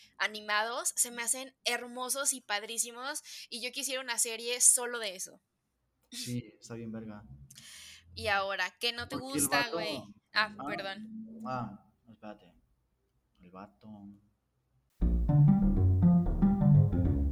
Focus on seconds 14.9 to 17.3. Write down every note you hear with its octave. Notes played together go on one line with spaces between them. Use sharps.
A#1
D3
G3
D1
F#2
F3
D#1
G3
D3
G#2
F2
C#2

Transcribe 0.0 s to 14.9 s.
animados, se me hacen hermosos y padrísimos y yo quisiera una serie solo de eso. Sí, está bien verga. Y ahora, ¿qué no te Porque gusta, vato- güey? Ah, Ah, perdón. Ah, espérate. El vato.